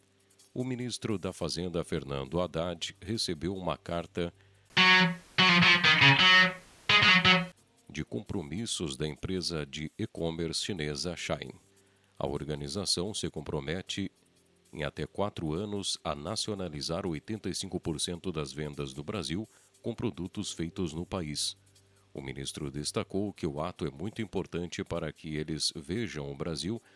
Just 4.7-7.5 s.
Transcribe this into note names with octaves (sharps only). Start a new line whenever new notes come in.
F#3
F#3
F3
F#3
F3
D#3
C#3
F#3
G#3
G#3
F#3
F#3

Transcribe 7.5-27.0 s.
de compromissos da empresa de e-commerce chinesa Shine. A organização se compromete em até quatro anos a nacionalizar 85% das vendas do Brasil com produtos feitos no país. O ministro destacou que o ato é muito importante para que eles vejam o Brasil